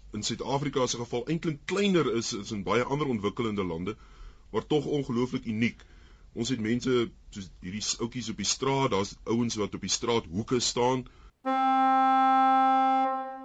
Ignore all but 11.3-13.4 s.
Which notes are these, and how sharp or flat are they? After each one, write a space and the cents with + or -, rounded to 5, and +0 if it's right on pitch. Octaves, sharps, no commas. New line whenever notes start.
C4 +15